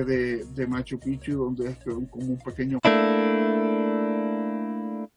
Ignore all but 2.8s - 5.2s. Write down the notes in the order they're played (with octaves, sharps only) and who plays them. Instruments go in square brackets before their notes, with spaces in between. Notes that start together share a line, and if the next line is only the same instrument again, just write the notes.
[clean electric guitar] A3 A#3 D4 E4